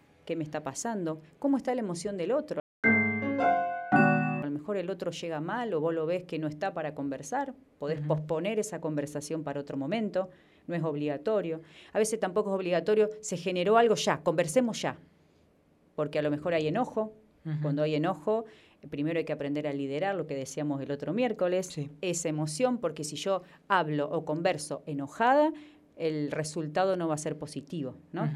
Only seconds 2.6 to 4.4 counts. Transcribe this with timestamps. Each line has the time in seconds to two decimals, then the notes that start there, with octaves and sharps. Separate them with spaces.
2.84 G#2 A3 G6 C7
3.22 C#4
3.38 C5 F5 F#5
3.92 B2 D#3 G#3 F#5 F#6 E7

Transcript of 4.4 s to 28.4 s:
A lo mejor el otro llega mal o vos lo ves que no está para conversar, podés posponer esa conversación para otro momento, no es obligatorio. A veces tampoco es obligatorio, se generó algo ya, conversemos ya, porque a lo mejor hay enojo. Cuando hay enojo, eh, primero hay que aprender a liderar lo que decíamos el otro miércoles, Sí. esa emoción, porque si yo hablo o converso enojada, el resultado no va a ser positivo, ¿no?